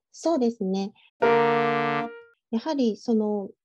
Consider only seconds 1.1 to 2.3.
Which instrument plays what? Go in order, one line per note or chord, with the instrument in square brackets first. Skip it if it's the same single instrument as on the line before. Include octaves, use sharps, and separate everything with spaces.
[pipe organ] D3 [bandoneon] A#3 [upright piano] A#4